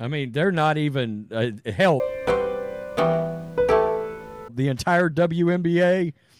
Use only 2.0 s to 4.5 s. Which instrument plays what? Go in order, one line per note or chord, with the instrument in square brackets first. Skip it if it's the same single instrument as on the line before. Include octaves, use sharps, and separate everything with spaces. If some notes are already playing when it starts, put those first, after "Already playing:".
Already playing: [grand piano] C5 D5
[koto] G3 C4 F#4 C5 [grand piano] B4
[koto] E3 G3 B3 F#4
[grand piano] B4
[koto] A3 E4 G4 [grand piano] A4